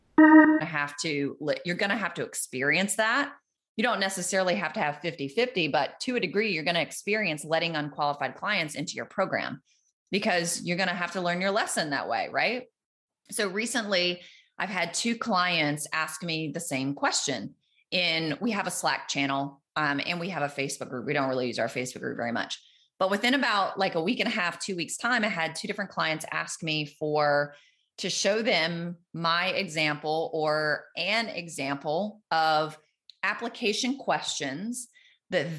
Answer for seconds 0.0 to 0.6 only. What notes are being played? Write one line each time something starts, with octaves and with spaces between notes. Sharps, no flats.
D#4